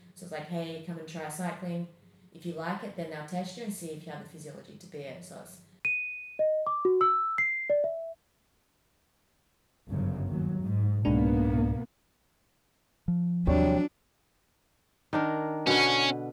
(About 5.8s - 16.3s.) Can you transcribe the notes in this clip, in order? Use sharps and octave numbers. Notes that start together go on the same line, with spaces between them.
D#7
D#5
D6
F#4
E6
C7
D5
E5
G1 F#2 C#3
D#2 F#3
G#2
C2 G#2 B2 A#3 B3 D4
F3
D#2 C3 F#3 G3 D4 C#5
D#3 D4 A#4
B2 D3 C#4 B4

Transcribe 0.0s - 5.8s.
So it's like, hey, come and try cycling. If you like it, then they'll test you and see if you have the physiology to be it. So it's